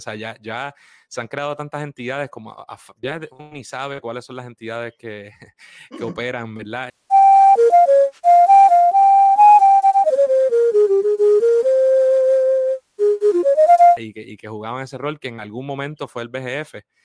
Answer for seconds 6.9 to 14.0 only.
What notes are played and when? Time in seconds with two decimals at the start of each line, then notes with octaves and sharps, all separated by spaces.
7.11 G5
7.57 A#4
7.71 F5
7.87 C#5
8.25 F5
8.48 G5
8.70 F5
8.93 G5
9.37 G#5
9.60 G5
9.83 G5
9.94 G5
10.05 D#5
10.11 C5
10.17 C#5
10.28 C5
10.51 A#4
10.73 G#4
10.89 G4
11.03 G#4
11.19 G#4
11.41 A#4
11.64 C5
12.99 G#4
13.22 G#4
13.33 F4
13.44 C#5
13.56 D#5
13.68 F5
13.79 F5